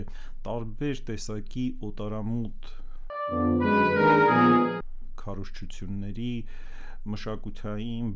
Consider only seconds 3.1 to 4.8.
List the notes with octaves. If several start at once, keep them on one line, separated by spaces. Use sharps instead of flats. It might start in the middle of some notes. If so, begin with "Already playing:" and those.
Already playing: D5
F2 D3 F3 B3 D4
F#2 D3 G#3 B4
D#3 A#3 D4 G#4 A#4
A#2 F3 G#3 B3 G#4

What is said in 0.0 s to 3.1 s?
է տարբեր տեսակի օտարամուտ